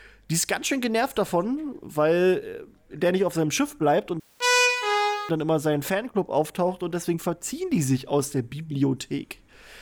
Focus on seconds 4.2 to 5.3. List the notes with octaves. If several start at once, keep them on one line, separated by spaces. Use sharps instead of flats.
B4
G#4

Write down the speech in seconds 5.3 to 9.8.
dann immer seinen Fanclub auftaucht und deswegen verziehen die sich aus der Bibliothek.